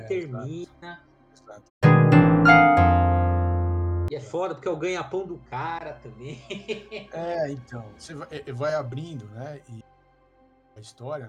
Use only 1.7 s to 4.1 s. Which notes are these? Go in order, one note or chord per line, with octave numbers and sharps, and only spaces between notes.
B2 D#3 G3 G#3 D4 G#4
A1 G#3 C4 D4 E7
F5 F#5 G#5 A#5 D#6 F6
F2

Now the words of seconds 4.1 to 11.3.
e é foda, porque é o ganha-pão do cara também. É, então, você vai, é, vai abrindo, né? E a história,